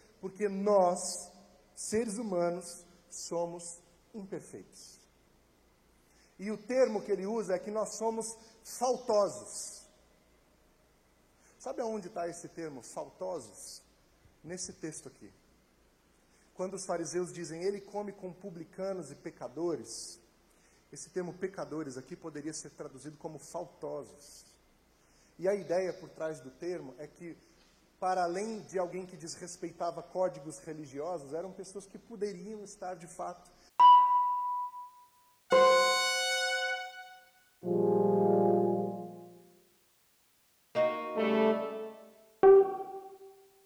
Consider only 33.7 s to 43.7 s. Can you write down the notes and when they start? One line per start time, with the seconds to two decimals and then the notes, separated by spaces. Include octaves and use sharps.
33.80 B5
35.52 C5 F#5
37.64 A#2 F3 G3 G#3 F4 G#4
40.75 A#3 D#4 F#4
41.16 C#3 G3 A3
42.43 G4